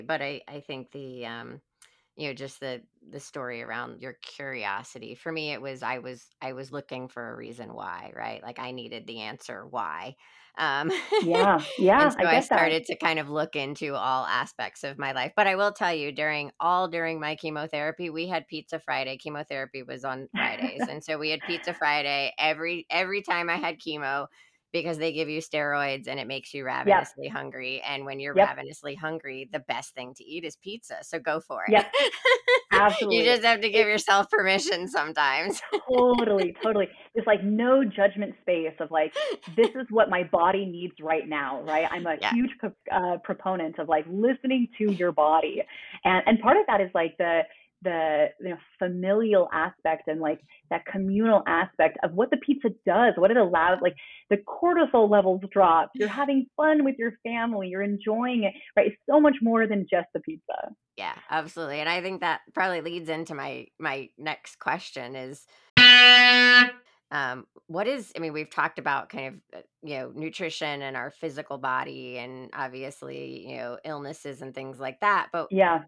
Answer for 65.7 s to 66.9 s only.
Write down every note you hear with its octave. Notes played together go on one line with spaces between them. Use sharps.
B3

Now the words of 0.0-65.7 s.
But I I think the um, you know just the the story around your curiosity. For me it was i was i was looking for a reason why right? Like i needed the answer why um yeah yeah so i, I started that. to kind of look into all aspects of my life. But i will tell you during all during my chemotherapy we had pizza friday. Chemotherapy was on fridays. And so we had pizza friday every every time i had chemo because they give you steroids and it makes you ravenously yep. hungry. And when you're yep. ravenously hungry, the best thing to eat is pizza. So go for it. Yep. Absolutely. you just have to give yourself permission sometimes. totally, totally. There's like no judgment space of like, this is what my body needs right now, right? I'm a yeah. huge uh, proponent of like listening to your body. And, and part of that is like the, the you know, familial aspect and like that communal aspect of what the pizza does, what it allows, like the cortisol levels drop. You're having fun with your family. You're enjoying it, right? It's so much more than just the pizza. Yeah, absolutely. And I think that probably leads into my my next question is